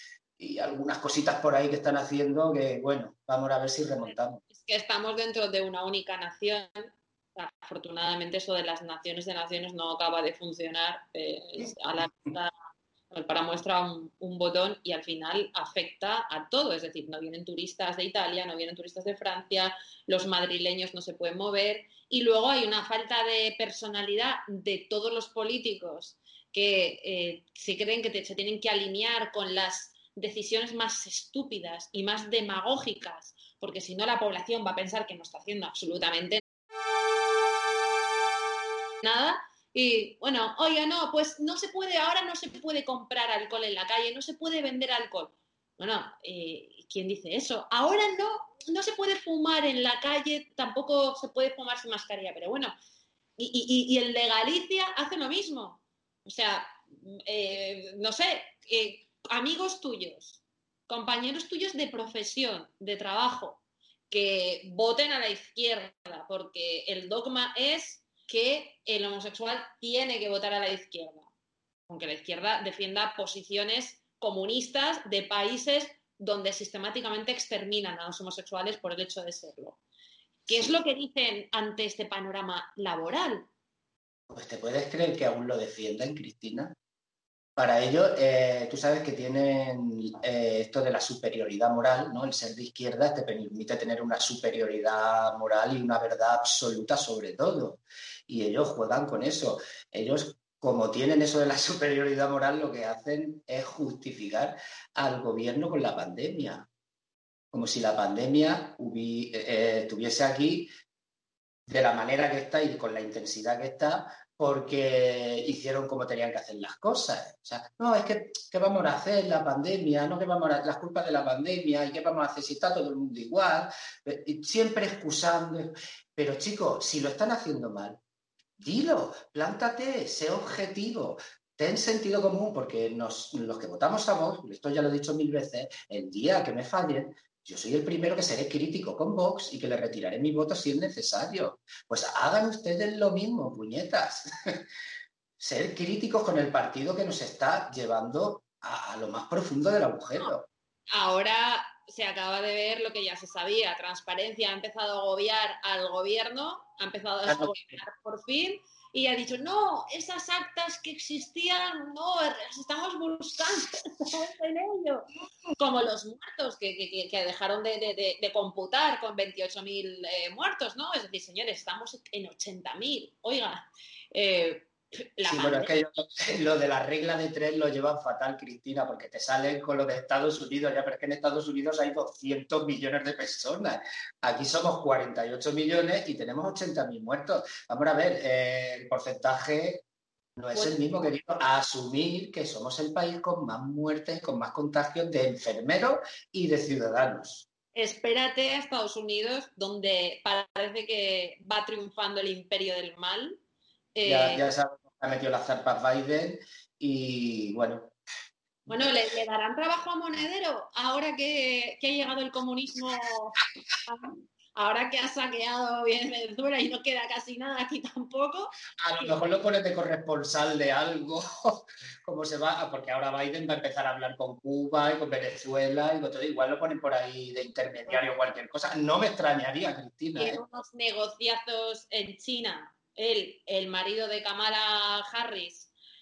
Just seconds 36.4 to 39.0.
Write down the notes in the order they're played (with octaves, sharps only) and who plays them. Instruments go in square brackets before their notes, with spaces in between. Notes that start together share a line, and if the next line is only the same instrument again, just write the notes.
[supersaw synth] A4 G5 D6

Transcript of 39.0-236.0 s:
nada. Y bueno, oye, no, pues no se puede, ahora no se puede comprar alcohol en la calle, no se puede vender alcohol. Bueno, eh, ¿quién dice eso? Ahora no, no se puede fumar en la calle, tampoco se puede fumar sin mascarilla, pero bueno, y, el de Galicia hace lo mismo. O sea, eh, no sé, eh, amigos tuyos, compañeros tuyos de profesión, de trabajo, que voten a la izquierda, porque el dogma es que el homosexual tiene que votar a la izquierda, aunque la izquierda defienda posiciones comunistas de países donde sistemáticamente exterminan a los homosexuales por el hecho de serlo. ¿Qué es lo que dicen ante este panorama laboral? Pues te puedes creer que aún lo defienden, Cristina. Para ello, eh, tú sabes que tienen eh, esto de la superioridad moral, ¿no? El ser de izquierda te permite tener una superioridad moral y una verdad absoluta sobre todo. Y ellos juegan con eso. Ellos como tienen eso de la superioridad moral, lo que hacen es justificar al gobierno con la pandemia. Como si la pandemia eh, estuviese aquí de la manera que está y con la intensidad que está, porque hicieron como tenían que hacer las cosas. O sea, no, es que, ¿qué vamos a hacer? La pandemia, no, que vamos a las culpas de la pandemia, y qué vamos a hacer si está todo el mundo igual, siempre excusando. Pero chicos, si lo están haciendo mal, Dilo, plántate, sé objetivo, ten sentido común, porque los que votamos a Vox, esto ya lo he dicho mil veces, el día que me fallen, yo soy el primero que seré crítico con Vox y que le retiraré mi voto si es necesario. Pues hagan ustedes lo mismo, puñetas. Ser críticos con el partido que nos está llevando a, a lo más profundo del agujero. Ahora se acaba de ver lo que ya se sabía. Transparencia ha empezado a agobiar al gobierno, ha empezado a gobiernar por fin y ha dicho, no, esas actas que existían, no, las estamos buscando, estamos en ello. Como los muertos que, dejaron de, computar con 28.000 eh, muertos, ¿no? Es decir, señores, estamos en 80.000. Oiga, eh, sí, bueno, es que lo de la regla de tres lo llevan fatal, Cristina, porque te salen con lo de Estados Unidos, ya, pero es que en Estados Unidos hay 200 millones de personas. Aquí somos 48 millones y tenemos 80.000 muertos. Vamos a ver, eh, el porcentaje no es el mismo, querido, asumir que somos el país con más muertes, con más contagios de enfermeros y de ciudadanos. Espérate a Estados Unidos, donde parece que va triunfando el imperio del mal eh, ya sabemos que ha metido las zarpas Biden y bueno, Bueno, ¿le, darán trabajo a Monedero ahora que, que ha llegado el comunismo ahora que ha saqueado bien Venezuela y no queda casi nada aquí tampoco. A lo mejor lo pones de corresponsal de algo, como se va, porque ahora Biden va a empezar a hablar con Cuba y con Venezuela y todo, igual lo ponen por ahí de intermediario o cualquier cosa. No me extrañaría, Cristina. Tiene ¿eh? unos negociazos en China, él, el marido de Kamala Harris